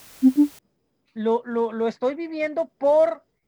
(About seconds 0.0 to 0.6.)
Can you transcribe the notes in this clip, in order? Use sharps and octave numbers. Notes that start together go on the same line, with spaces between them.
C4
D4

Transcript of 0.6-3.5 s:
Lo, lo, lo, estoy viviendo por